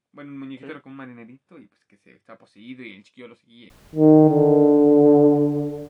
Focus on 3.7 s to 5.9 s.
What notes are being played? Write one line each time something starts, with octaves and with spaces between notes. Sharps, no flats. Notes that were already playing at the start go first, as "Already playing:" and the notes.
D#3
D3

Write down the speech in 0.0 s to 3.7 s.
bueno, un muñequito Sí. era como un marinerito y pues que se está poseído y el chiquillo lo seguía